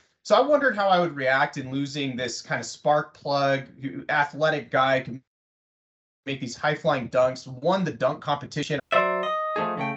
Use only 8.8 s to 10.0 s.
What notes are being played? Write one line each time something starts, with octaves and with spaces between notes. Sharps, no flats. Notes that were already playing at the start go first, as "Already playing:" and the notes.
F#3 C5 D5 E5
D#5
F3 A3 D#4 G#4
C#3 A3 G5